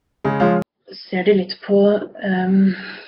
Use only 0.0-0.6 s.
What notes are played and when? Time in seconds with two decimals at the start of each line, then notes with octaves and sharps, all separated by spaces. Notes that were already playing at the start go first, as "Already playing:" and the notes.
0.24 C#3 G#3
0.40 F3 G#3 C#4 F4